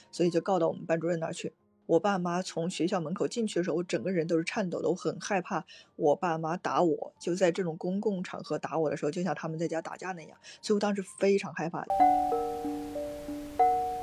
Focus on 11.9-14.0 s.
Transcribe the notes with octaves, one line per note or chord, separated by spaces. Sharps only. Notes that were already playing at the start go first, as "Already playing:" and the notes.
Already playing: D5 G5
D4 F#5
A#4
D4
D5
D4
A#4 F#5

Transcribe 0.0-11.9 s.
所以就告到我们班主任那儿去。我爸妈从学校门口进去的时候，我整个人都是颤抖的，我很害怕我爸妈打我，就在这种公共场合打我的时候，就像他们在家打架那样，所以我当时非常害怕。